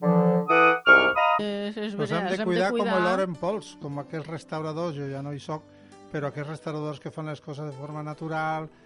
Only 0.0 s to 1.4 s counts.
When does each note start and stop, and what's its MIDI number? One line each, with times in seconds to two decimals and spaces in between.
0.01 0.39 50
0.01 0.39 52
0.01 0.39 53
0.48 0.71 52
0.48 0.71 69
0.48 0.71 78
0.48 0.71 86
0.48 0.71 87
0.86 1.06 36
0.86 1.06 44
0.86 1.06 85
0.86 1.06 86
0.86 1.06 89
1.16 1.34 75
1.16 1.34 77
1.16 1.34 82
1.16 1.34 83
1.16 1.34 87